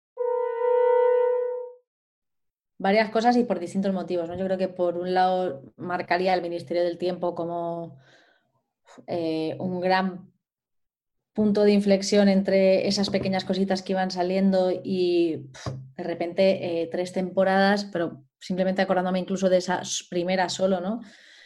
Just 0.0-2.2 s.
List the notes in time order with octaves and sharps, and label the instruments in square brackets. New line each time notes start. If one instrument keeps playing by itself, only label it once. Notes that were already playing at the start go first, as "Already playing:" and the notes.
[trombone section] A#4 B4